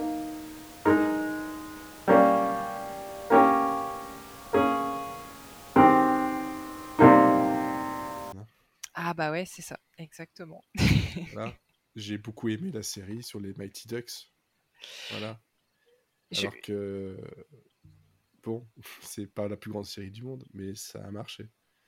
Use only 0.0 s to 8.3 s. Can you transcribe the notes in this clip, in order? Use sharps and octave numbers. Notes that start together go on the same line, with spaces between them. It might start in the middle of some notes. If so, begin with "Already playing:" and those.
Already playing: A#3 D#4
G#3 D#4 A#4
G3 A#3 C#4
A#3 C#4 G4 A#4
A#3 C#4 G#4
D#3 G#3 C4 G4 A#4
C3 G3 A#3 D#4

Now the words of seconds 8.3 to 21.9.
Hein. Ah bah ouais, c'est ça, exactement. voilà. J'ai beaucoup aimé la série sur les Mighty Ducks. Voilà. Alors que bon, c'est pas la plus grande série du monde, mais ça a marché